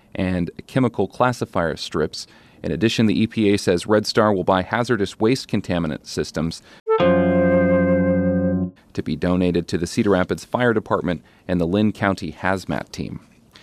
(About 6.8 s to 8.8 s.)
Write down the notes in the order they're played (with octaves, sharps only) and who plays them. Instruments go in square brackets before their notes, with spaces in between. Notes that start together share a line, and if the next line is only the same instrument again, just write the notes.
[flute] A4
[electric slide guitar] F#2 F3 [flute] C5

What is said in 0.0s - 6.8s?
and chemical classifier strips. In addition, the EPA says Red Star will buy hazardous waste contaminant systems